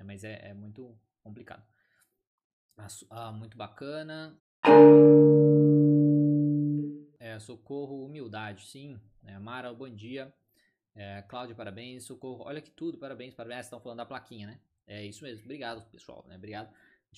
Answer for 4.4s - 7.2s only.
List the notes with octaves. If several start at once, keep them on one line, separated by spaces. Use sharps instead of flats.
D3 A3 D4 A#4 G#5 A#5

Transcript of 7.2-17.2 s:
É, socorro, humildade, sim. É, Mara, bom dia. É, Cláudio, parabéns. Socorro, olha que tudo, parabéns, parabéns. Estão falando da plaquinha, né? É isso mesmo. Obrigado, pessoal. Né? Obrigado.